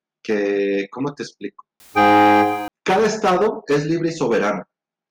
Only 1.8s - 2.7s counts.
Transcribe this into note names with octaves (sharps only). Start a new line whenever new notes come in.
G#2 G#4 G5